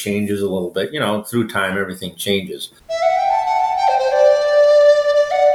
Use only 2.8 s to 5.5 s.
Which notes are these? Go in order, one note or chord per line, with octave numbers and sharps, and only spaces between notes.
E5
F#5
G5
A5
F#5
A5
G5
C5
C5
D5
D5
F#5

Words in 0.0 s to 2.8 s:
changes a little bit. You know, through time, everything changes.